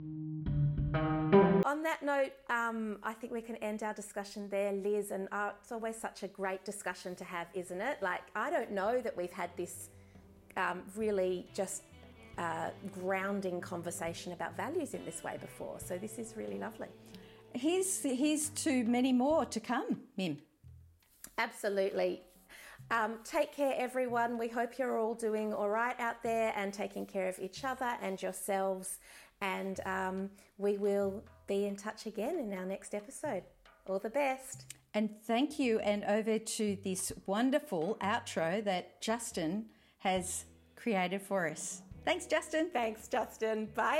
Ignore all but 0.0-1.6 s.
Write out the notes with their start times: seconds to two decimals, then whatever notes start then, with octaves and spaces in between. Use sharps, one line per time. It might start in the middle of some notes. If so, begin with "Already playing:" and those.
Already playing: D#3
0.46 D3
0.78 D3
0.94 D#3
1.32 G3
1.41 F3